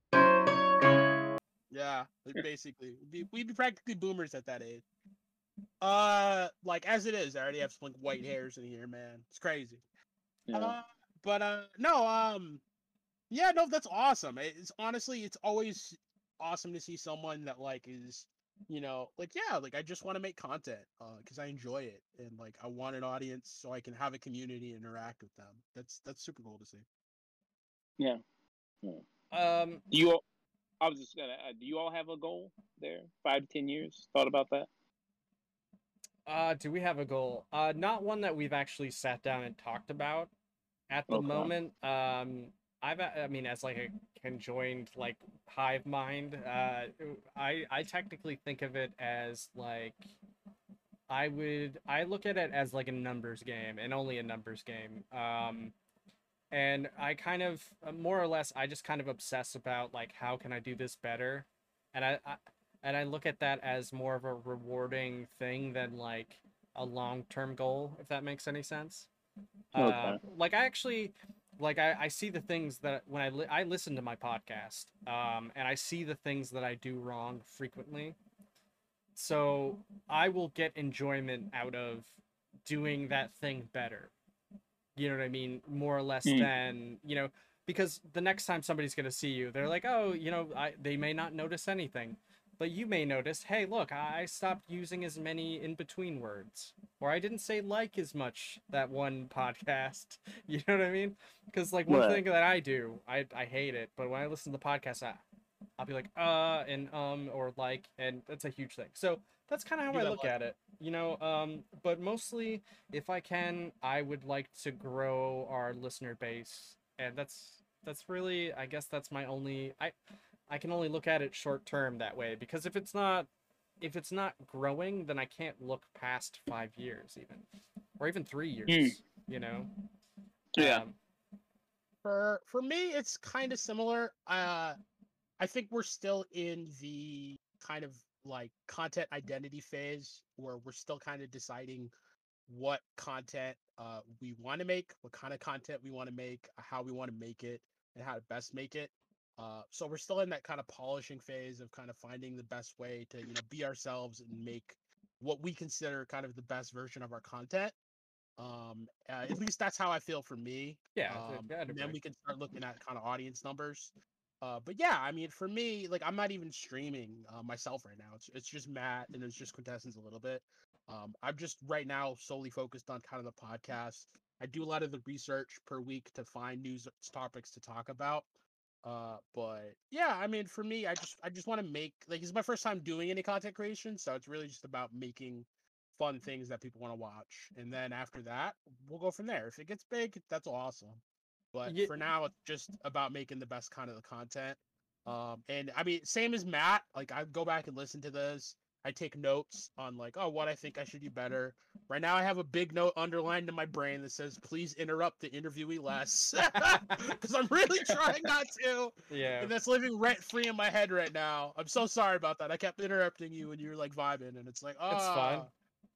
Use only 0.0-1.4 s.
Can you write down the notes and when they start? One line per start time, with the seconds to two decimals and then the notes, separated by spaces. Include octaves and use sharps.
0.13 F#3 C#4 E4 C5
0.47 C#5
0.81 C#3 G#3 C#4 E4 C#5